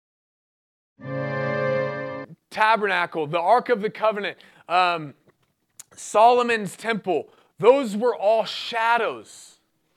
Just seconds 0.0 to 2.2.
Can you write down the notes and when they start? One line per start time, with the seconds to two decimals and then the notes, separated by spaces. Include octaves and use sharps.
1.02 A2 C#3 C5 D5